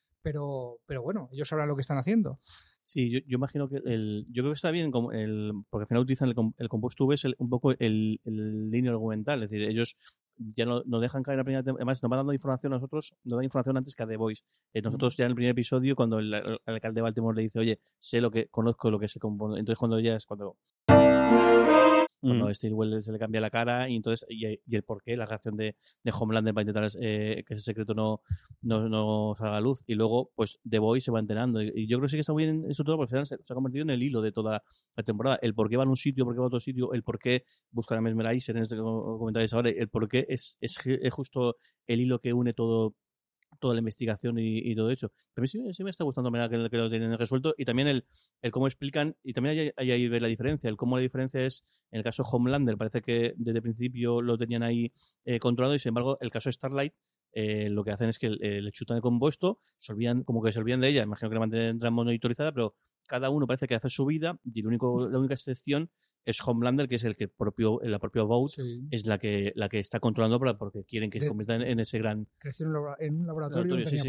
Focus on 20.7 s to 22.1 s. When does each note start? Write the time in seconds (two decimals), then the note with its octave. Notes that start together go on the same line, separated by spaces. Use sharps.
20.89 C2 D5
21.28 A#3 F4 A#4
21.68 D#4 E4 C5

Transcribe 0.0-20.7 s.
Pero, pero bueno, ellos sabrán lo que están haciendo. Sí, yo, yo imagino que el, yo creo que está bien como el, porque al final utilizan el, el compuesto V es el- un poco el, el línea argumental, es decir, ellos ya no, no dejan caer en la primera tem- además nos van dando información a nosotros, nos dan información antes que a The Voice. Eh, nosotros ya en el primer episodio, cuando el, el alcalde de Baltimore le dice, oye, sé lo que, conozco lo que es el componente, entonces cuando ya es cuando,